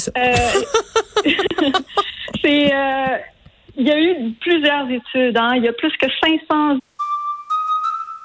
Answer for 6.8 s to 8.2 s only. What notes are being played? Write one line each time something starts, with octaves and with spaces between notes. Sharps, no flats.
D6
D#6
D#6
E6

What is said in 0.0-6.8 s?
ça. Euh, c'est. Euh, il y a eu plusieurs études. Hein. Il y a plus que 500